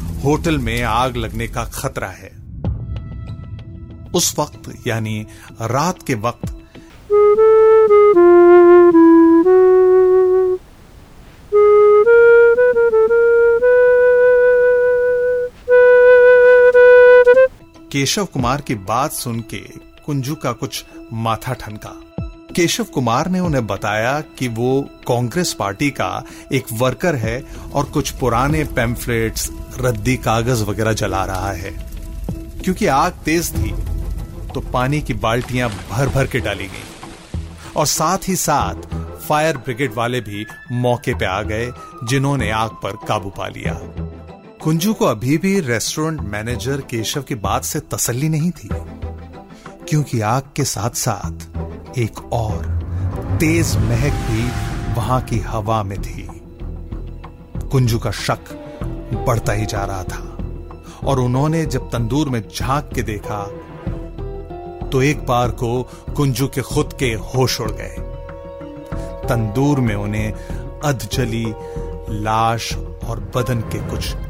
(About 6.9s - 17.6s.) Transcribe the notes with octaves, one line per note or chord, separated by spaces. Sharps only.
G#4
A4
G#4
F4
E4
F#4
G#4
A#4
B4
A#4
A4
A#4
B4
B4
B4
B4
C5